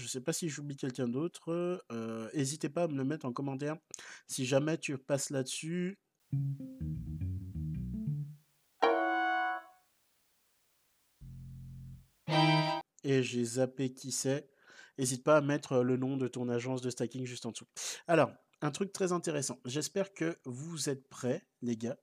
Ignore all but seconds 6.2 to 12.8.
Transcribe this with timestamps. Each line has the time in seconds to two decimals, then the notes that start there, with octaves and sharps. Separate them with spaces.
6.32 C#3
6.60 C4
6.80 D#2
6.95 A#1
7.06 D#2
7.21 F#2
7.41 F#2
7.55 D#2
7.74 B1
7.94 A3
8.07 D3
8.82 E4 F4 A#4 C#5 F#5 G5
11.21 F1
12.28 D#3 D#4 E4 G5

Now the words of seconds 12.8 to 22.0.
et j'ai zappé qui c'est, n'hésite pas à mettre le nom de ton agence de stacking juste en dessous. Alors, un truc très intéressant. J'espère que vous êtes prêts, les gars.